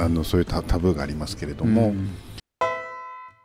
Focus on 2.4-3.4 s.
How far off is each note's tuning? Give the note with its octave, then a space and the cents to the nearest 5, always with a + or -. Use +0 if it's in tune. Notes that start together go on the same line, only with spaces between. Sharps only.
B4 +45 E5 -5